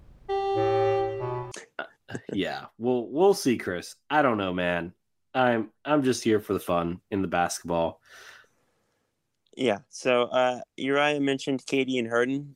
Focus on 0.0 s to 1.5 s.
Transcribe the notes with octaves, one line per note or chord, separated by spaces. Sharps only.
G4
A2
B2